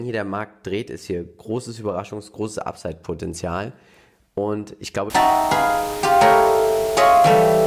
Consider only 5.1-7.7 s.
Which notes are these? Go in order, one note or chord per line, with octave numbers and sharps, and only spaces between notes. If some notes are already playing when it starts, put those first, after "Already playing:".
D#4 F#4 E5 G5 A5
G#4 B4 F5
F4 G4
A3 E4 A#4 C#5 D#5
F4 G#4 C#5 D#5 E5
E3 G3 A3